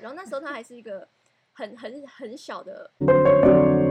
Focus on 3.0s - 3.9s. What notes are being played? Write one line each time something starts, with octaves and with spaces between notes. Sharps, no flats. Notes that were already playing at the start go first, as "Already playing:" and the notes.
Already playing: F2 D3 F#3
C5
C#5
F2 D3 F#3 D5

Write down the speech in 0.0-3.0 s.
然后那时候他还是一个很很很小的。